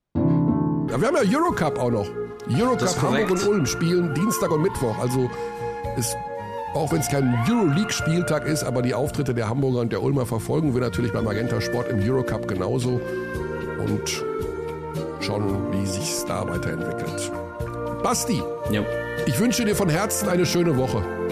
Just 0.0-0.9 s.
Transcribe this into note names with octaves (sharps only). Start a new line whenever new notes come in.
D2 C3 E3 A3 C4 D4
D2 C3 E3 A3 C4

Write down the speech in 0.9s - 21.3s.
Wir haben ja Eurocup auch noch. Eurocup Hamburg und Ulm spielen Dienstag und Mittwoch. Also ist, auch wenn es kein Euroleague-Spieltag ist, aber die Auftritte der Hamburger und der Ulmer verfolgen wir natürlich beim Magenta Sport im Eurocup genauso und schauen, wie sich da weiterentwickelt. Basti, ja. ich wünsche dir von Herzen eine schöne Woche.